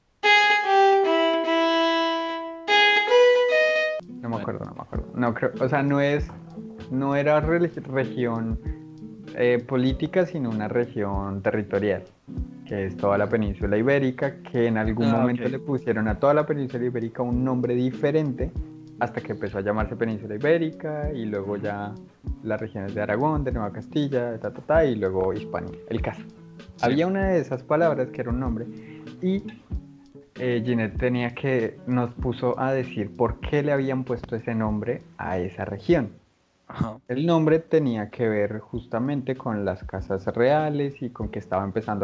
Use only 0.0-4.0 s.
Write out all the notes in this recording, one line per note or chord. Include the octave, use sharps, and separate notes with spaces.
G#4
G4
E4
E4
G#4
B4
D#5